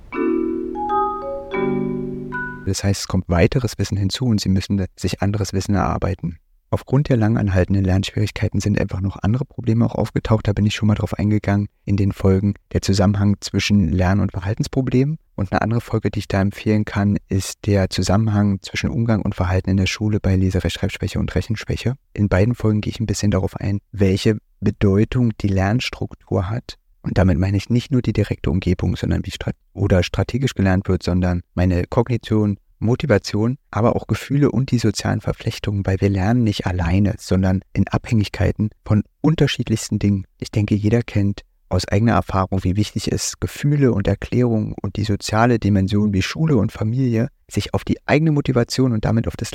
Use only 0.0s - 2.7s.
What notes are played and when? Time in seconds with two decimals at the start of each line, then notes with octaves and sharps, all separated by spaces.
0.13 B3 C#4 D4 E4 F#4 A4
0.75 G#5
0.89 G4 G#5 D#6
1.22 C#5
1.51 D3 G3 B3 D4 F#4 G4
2.32 B5 F#6